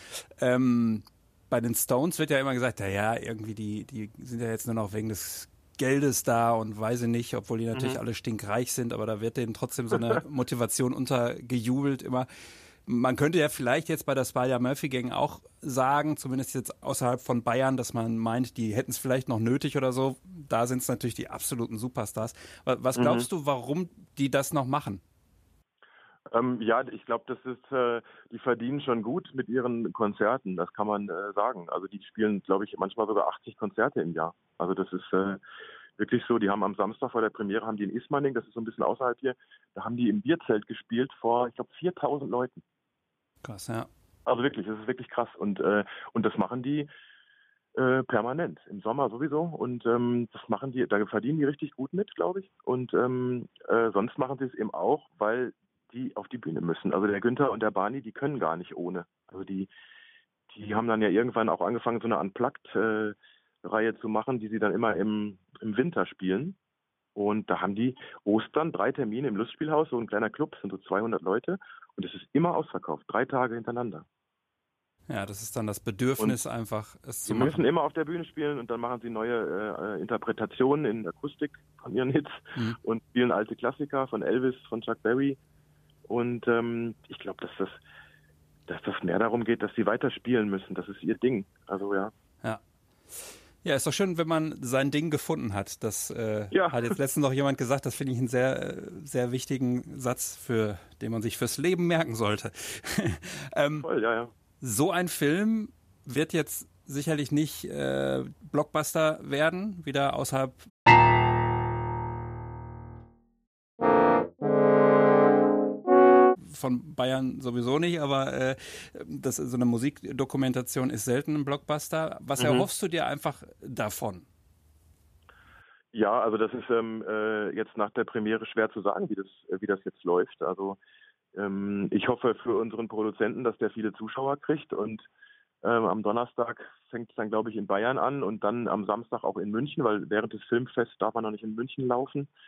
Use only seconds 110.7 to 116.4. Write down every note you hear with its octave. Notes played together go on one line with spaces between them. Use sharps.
D#1 A5 A#5 B6 C7 E7
F2 A2 D3 E3 A#3 D4
D3 G#3 C4
B3 C#4 F#4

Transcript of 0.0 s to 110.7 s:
ähm, bei den Stones wird ja immer gesagt, ja, ja, irgendwie die, die sind ja jetzt nur noch wegen des Geldes da und weiß ich nicht, obwohl die natürlich mhm. alle stinkreich sind, aber da wird denen trotzdem so eine Motivation untergejubelt immer. Man könnte ja vielleicht jetzt bei der Spider-Murphy-Gang auch sagen, zumindest jetzt außerhalb von Bayern, dass man meint, die hätten es vielleicht noch nötig oder so. Da sind es natürlich die absoluten Superstars. Was mhm. glaubst mhm. du, warum die das noch machen? Ähm, ja, ich glaube, das ist, äh, die verdienen schon gut mit ihren Konzerten, das kann man äh, sagen. Also die spielen, glaube ich, manchmal sogar 80 Konzerte im Jahr. Also das ist äh, wirklich so, die haben am Samstag vor der Premiere, haben die in Ismaning, das ist so ein bisschen außerhalb hier, da haben die im Bierzelt gespielt vor, ich glaube, 4000 Leuten. Krass, ja. Also wirklich, das ist wirklich krass. Und, äh, und das machen die äh, permanent, im Sommer sowieso. Und ähm, das machen die, da verdienen die richtig gut mit, glaube ich. Und ähm, äh, sonst machen sie es eben auch, weil die auf die Bühne müssen. Also der Günther und der Barney, die können gar nicht ohne. Also die, die haben dann ja irgendwann auch angefangen, so eine Unplugged-Reihe zu machen, die sie dann immer im, im Winter spielen. Und da haben die Ostern drei Termine im Lustspielhaus, so ein kleiner Club, sind so 200 Leute. Und es ist immer ausverkauft, drei Tage hintereinander. Ja, das ist dann das Bedürfnis und einfach, es zu machen. Sie müssen immer auf der Bühne spielen und dann machen sie neue äh, Interpretationen in Akustik von ihren Hits mhm. und spielen alte Klassiker von Elvis, von Chuck Berry. Und ähm, ich glaube, dass das, dass das mehr darum geht, dass sie weiter spielen müssen. Das ist ihr Ding. Also ja. Ja. Ja, ist doch schön, wenn man sein Ding gefunden hat. Das äh, ja. hat jetzt letztens noch jemand gesagt, das finde ich einen sehr, sehr wichtigen Satz, für den man sich fürs Leben merken sollte. ähm, Voll, ja, ja. So ein Film wird jetzt sicherlich nicht äh, Blockbuster werden, wieder außerhalb